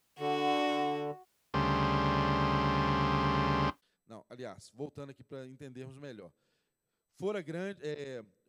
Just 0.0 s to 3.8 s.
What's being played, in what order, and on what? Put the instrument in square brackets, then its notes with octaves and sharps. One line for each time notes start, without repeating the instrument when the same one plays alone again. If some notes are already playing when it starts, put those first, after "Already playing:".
[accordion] D3 [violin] F#4
[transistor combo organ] D2 C#3 G3 C5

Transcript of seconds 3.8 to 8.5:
Não, aliás, voltando aqui para entendermos melhor. Fora grande, é,